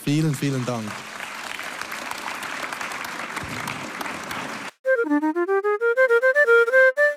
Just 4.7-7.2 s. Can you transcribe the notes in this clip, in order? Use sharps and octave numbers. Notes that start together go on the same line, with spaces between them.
C5
A#4
D#4
D4
D#4
F4
G4
G#4
A#4
C5
A#4
C5
D5
A#4
A#4
C5
D5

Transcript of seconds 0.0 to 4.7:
Vielen, vielen Dank.